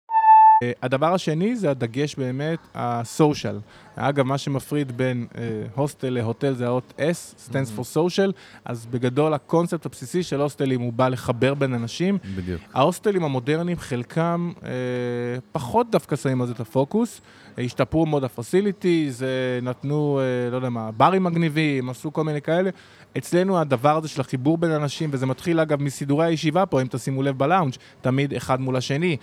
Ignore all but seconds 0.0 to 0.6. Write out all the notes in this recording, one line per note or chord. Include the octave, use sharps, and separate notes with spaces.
A5